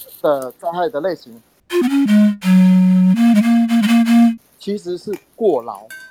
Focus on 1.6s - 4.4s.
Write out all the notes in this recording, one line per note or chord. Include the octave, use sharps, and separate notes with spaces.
F4
B3
C#4
G#3
F#3
A#3
G#3
A#3
A#3
G#3
A#3
A#3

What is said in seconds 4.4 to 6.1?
其实是过劳，